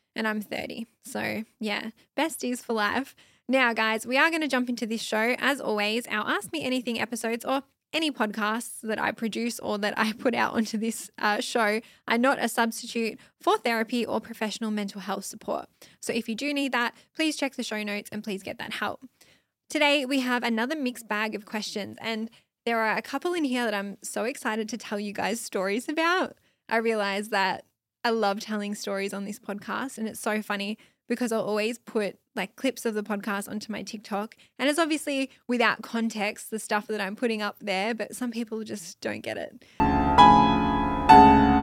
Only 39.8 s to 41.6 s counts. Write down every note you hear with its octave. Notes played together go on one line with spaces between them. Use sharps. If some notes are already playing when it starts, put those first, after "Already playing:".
Already playing: D2 C#3 F3 A5
D2 C#3 F3 G#5 B5
D2 C#3 G#3 F#5 A5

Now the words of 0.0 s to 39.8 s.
and I'm 30. So, yeah, besties for life. Now, guys, we are going to jump into this show. As always, our Ask Me Anything episodes or any podcasts that I produce or that I put out onto this uh, show are not a substitute for therapy or professional mental health support. So, if you do need that, please check the show notes and please get that help. Today, we have another mixed bag of questions, and there are a couple in here that I'm so excited to tell you guys stories about. I realize that I love telling stories on this podcast, and it's so funny because I'll always put like clips of the podcast onto my TikTok. And it's obviously without context, the stuff that I'm putting up there, but some people just don't get it.